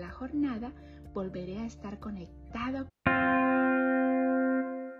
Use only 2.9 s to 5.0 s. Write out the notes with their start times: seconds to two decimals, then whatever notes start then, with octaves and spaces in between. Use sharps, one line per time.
3.07 C4 F4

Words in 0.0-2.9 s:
la jornada volveré a estar conectado